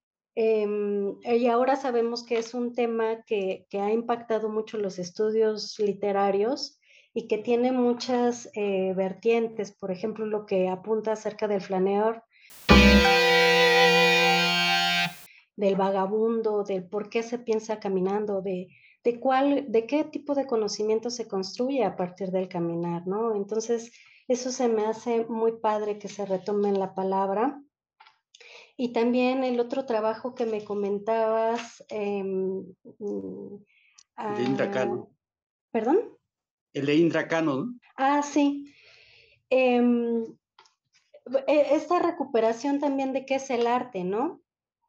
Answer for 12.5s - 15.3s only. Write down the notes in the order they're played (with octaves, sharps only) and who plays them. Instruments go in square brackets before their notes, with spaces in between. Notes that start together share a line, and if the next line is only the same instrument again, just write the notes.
[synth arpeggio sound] C2 G#3 D5 [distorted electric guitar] F3 [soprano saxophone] B4
[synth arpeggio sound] G5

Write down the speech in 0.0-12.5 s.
em, y ahora sabemos que es un tema que, que ha impactado mucho los estudios literarios y que tiene muchas eh, vertientes, por ejemplo, lo que apunta acerca del flaneor,